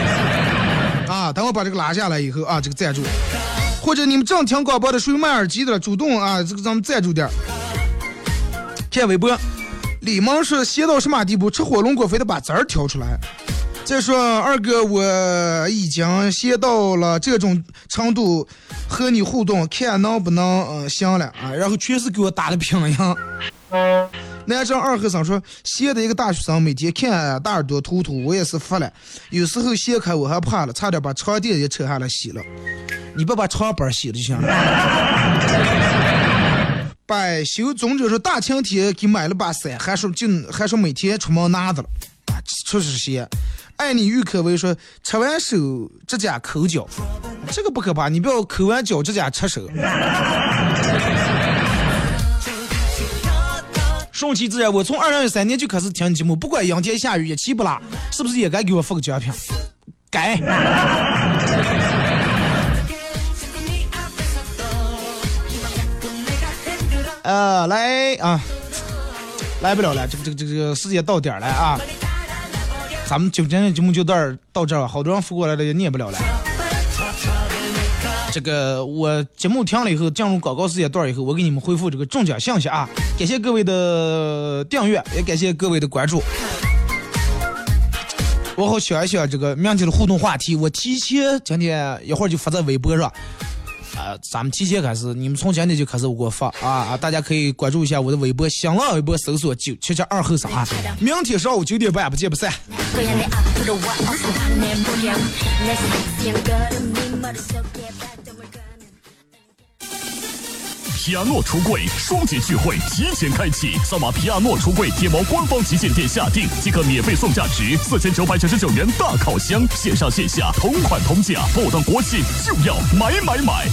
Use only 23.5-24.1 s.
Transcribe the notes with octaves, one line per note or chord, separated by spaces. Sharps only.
F#3